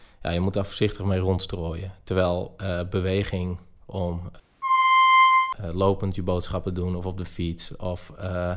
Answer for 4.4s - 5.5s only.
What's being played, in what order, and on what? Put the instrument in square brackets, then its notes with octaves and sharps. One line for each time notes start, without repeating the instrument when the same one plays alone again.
[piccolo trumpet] C6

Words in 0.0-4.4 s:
ja, je moet daar voorzichtig mee rondstrooien. Terwijl beweging om